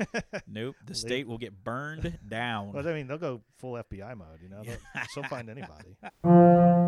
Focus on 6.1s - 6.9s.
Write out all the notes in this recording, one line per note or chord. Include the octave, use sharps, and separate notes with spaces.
F3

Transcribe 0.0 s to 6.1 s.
Nope. The state will get burned down. But I mean, they'll go full FBI mode. You know, They'll- she'll find anybody.